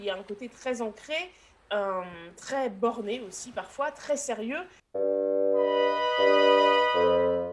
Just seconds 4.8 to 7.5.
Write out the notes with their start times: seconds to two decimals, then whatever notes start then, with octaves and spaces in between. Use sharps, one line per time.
4.95 G2
5.55 B4 D#5 B5
6.18 G2
6.94 F2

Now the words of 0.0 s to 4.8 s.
Il y a un côté très ancré, très borné aussi parfois, très sérieux